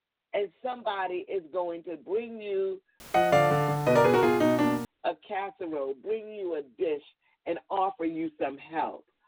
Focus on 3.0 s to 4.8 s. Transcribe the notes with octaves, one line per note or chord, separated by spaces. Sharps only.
F3 D#5 F#5
D3 D5 F5
D3
D3
B2 B4 D#5
A#4 D5
B2 G#4 B4
F#4 A#4
B2 F4 G#4
B2 D#4
A#3 D4